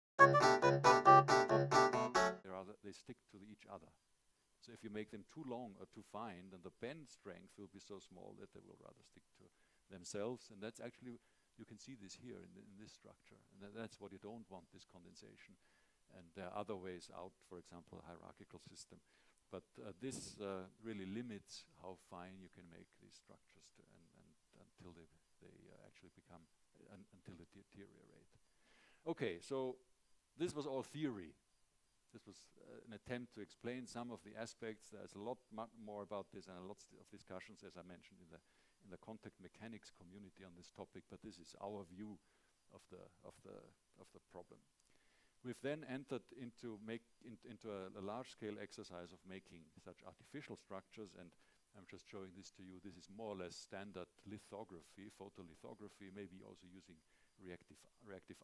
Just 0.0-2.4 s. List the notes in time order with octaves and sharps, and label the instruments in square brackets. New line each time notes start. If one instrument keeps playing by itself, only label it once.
[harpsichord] C#2 [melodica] C#5
[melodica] D5
[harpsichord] B2 A3 D4 G4
[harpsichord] C#2 [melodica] B4
[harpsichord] B2 A3 D4 G4 [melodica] B4
[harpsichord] C#2 [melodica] G4
[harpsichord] B2 A3 D4 G4
[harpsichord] C#2 [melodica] A3
[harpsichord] B2 A3 D4 G4
[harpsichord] B2 [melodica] A3
[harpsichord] F#3 A3 C#4 F#4